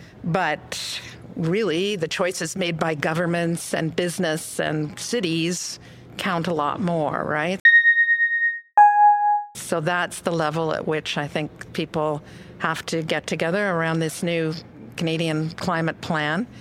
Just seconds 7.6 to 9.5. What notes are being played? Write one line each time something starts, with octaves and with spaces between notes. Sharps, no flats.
A#6
G#5